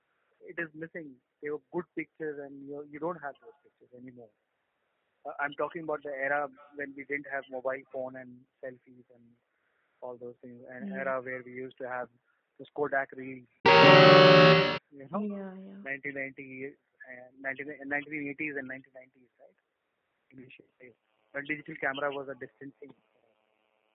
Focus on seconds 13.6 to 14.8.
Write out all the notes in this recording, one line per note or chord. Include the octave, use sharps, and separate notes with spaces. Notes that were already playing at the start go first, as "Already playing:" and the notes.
G4 A#4 C#5
D3 F#3